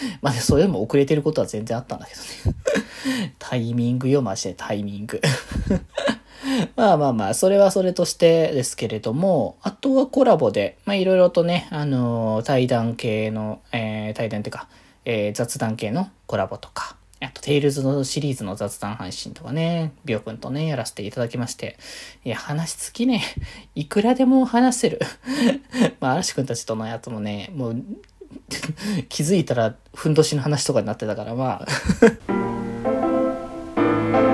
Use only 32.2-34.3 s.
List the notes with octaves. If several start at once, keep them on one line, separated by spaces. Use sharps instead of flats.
A#2 G3
A3 C4
C4 E4
A2 E3 A#3 D4
A3 C4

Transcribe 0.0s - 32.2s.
まあ、ね、それでも遅れてることは全然あったんだけどね。タイミングよ、マジでタイミング。まあまあまあ、それはそれとしてですけれども、あとはコラボで、まあいろいろとね、あのー対談系の、えー、対談っていうか、えー、雑談系のコラボとか、あと、テイルズのシリーズの雑談配信とかね、ビョ君とね、やらせていただきまして。いや、話尽きね、いくらでも話せる。まあ、嵐君たちとのやつもね、もう、気づいたら、ふんどしの話とかになってたから、まあ、